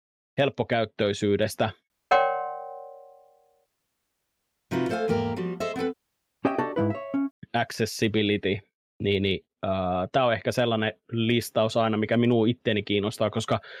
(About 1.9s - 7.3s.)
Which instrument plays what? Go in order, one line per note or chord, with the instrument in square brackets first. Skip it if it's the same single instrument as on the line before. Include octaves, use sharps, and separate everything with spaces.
[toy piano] A#4 C#5 D5 F#5 G5 C6
[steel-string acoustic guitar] C3 D#4 F4 F#4 B4
A3 A4 C5 C#5 F5 G#5
E2 G#2 A#3 G4 A#4 A#5
F3 G3 F#4
G#4 A4 C5 D#5 E5
B3 C4 A4 B4
[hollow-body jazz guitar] C#4 G4 C#5 D#5 E5 G5
D4 F#4 G4 A4 D5 D#5
G#2 F3 E4 B4
C#5 E5
C#4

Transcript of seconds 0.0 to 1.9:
helppokäyttöisyydestä,